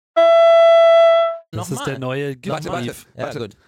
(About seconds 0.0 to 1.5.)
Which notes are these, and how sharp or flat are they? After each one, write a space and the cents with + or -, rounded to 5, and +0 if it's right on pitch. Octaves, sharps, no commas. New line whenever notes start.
E5 +20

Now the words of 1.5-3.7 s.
das ist der neue Warte, warte, ja, warte. Gut.